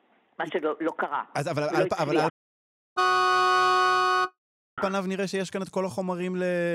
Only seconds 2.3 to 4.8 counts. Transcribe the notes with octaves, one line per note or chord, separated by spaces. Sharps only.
F#4 D#6 F#6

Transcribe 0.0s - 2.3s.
מה שלא לא קרה. אז, אבל, לא על, אבל על.